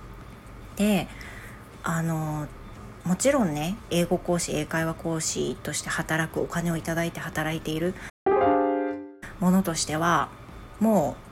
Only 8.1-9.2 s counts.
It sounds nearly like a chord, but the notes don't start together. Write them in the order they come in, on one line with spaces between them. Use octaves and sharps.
G4 G#4 C5 F5 D4